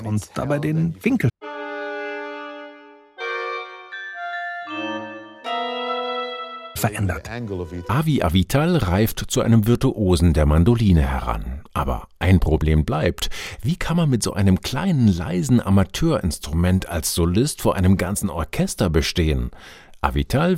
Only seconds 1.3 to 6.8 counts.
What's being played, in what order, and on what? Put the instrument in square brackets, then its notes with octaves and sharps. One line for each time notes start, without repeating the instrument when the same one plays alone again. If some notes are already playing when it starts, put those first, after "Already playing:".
[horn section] D4 G#4
F#4 A#4 C5 D5
[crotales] G6 A6
[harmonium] F5
[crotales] A6
[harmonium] A2 D#4 [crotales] D6 E7 G7
[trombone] B3 [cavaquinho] A#4 F5 D#6 [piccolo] E5